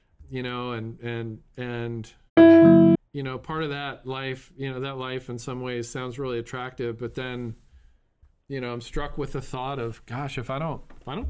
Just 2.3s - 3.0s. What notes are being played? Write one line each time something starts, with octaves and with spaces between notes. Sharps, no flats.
G2 E4
D3 F#3 A#3